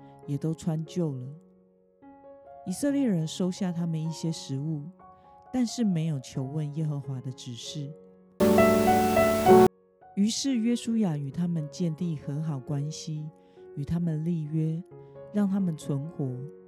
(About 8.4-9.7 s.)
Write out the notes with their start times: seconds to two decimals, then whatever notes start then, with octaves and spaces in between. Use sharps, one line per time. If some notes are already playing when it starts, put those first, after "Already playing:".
Already playing: G2 F#3 A3 D5
8.58 E5
8.87 F#5
9.17 E5
9.46 B2 F#3 A3 F#5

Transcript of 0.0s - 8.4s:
也都穿旧了。以色列人收下他们一些食物，但是没有求问耶和华的指示。